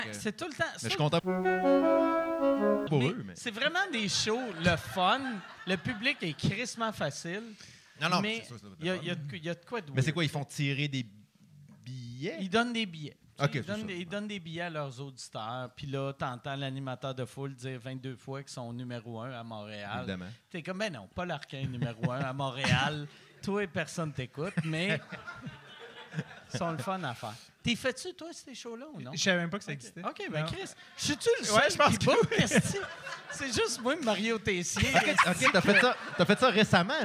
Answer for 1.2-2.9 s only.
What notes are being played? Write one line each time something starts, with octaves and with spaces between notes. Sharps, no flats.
F#3
F#4
C#4
E4
C#4
G#3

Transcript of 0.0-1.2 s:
que- c'est tout le temps. je ça, suis content